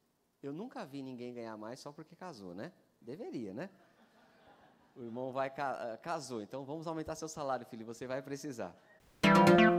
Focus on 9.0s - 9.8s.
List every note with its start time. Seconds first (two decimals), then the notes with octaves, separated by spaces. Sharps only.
9.23 E3 G3 E4
9.35 F3 F4
9.47 F3 F4
9.58 A3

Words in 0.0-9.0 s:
Eu nunca vi ninguém ganhar mais só porque casou, né? Deveria, né? O irmão vai casou, então vamos aumentar seu salário, filho, você vai precisar